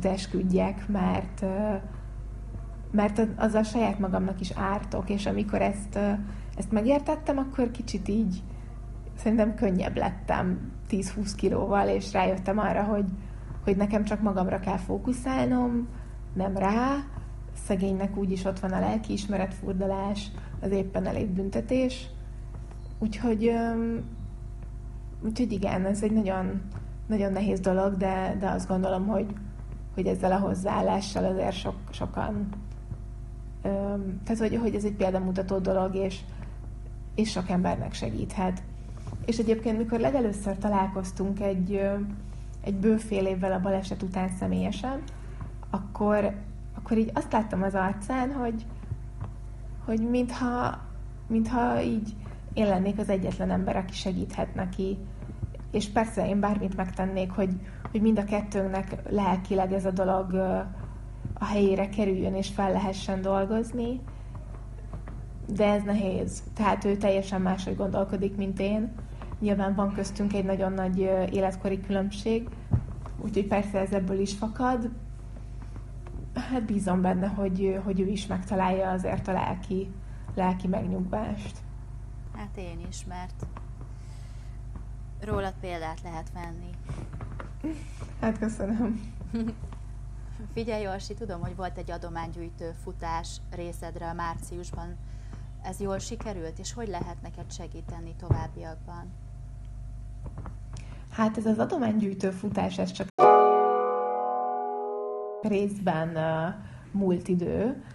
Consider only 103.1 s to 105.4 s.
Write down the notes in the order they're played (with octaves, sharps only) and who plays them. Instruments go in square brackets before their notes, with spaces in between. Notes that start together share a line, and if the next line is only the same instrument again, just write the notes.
[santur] G#3 B3 D5 F#5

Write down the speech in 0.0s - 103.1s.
esküdjek, mert, mert azzal saját magamnak is ártok, és amikor ezt ezt megértettem, akkor kicsit így szerintem könnyebb lettem 10-20 kilóval, és rájöttem arra, hogy, hogy nekem csak magamra kell fókuszálnom, nem rá, szegénynek úgyis ott van a lelkiismeret furdalás, az éppen elég büntetés. Úgyhogy, úgyhogy igen, ez egy nagyon, nagyon nehéz dolog, de, de azt gondolom, hogy, hogy ezzel a hozzáállással azért sok, sokan tehát, hogy, hogy ez egy példamutató dolog, és, és sok embernek segíthet. És egyébként, mikor legelőször találkoztunk egy, egy bőfél évvel a baleset után személyesen, akkor, akkor így azt láttam az arcán, hogy, hogy mintha, mintha így én lennék az egyetlen ember, aki segíthet neki. És persze én bármit megtennék, hogy, hogy mind a kettőnknek lelkileg ez a dolog a helyére kerüljön és fel lehessen dolgozni, de ez nehéz. Tehát ő teljesen máshogy gondolkodik, mint én. Nyilván van köztünk egy nagyon nagy életkori különbség, úgyhogy persze ez ebből is fakad. Hát bízom benne, hogy, hogy ő is megtalálja azért a lelki, lelki megnyugvást. Hát én is, mert rólad példát lehet venni. Hát köszönöm. Figyelj, Orsi, tudom, hogy volt egy adománygyűjtő futás részedre a márciusban. Ez jól sikerült, és hogy lehet neked segíteni továbbiakban? Hát ez az adománygyűjtő futás, ez csak